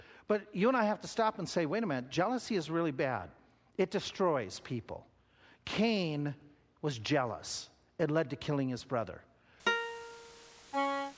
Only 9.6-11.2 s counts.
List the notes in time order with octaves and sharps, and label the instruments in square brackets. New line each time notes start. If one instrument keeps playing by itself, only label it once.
[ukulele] A#4
[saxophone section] C#4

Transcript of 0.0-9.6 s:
But you and I have to stop and say, wait a minute, jealousy is really bad. It destroys people. Cain was jealous, it led to killing his brother.